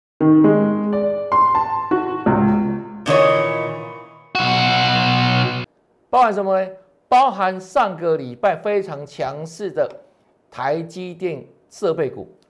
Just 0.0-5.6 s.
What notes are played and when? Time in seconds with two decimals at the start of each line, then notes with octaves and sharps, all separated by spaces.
0.20 D#3
0.44 G#3
0.93 D5
1.32 C6
1.55 A5
1.91 F#4
2.26 C#2
3.06 A#2 D#3 E3 C#5
4.35 B1 F#4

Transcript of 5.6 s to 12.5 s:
包含什么呢？包含上个礼拜非常强势的台积电设备股，